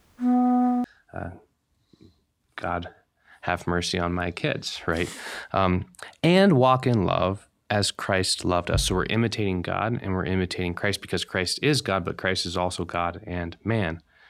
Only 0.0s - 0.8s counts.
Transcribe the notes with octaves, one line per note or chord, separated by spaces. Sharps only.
B3